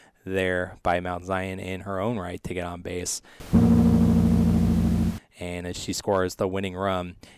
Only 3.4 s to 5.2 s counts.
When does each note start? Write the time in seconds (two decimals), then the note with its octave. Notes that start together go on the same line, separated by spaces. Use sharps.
3.53 A#1 F2 A2 A#3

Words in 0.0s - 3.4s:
there by Mount Zion in her own right to get on base,